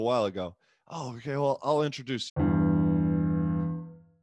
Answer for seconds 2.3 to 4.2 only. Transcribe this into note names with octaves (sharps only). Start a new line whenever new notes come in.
E2 G2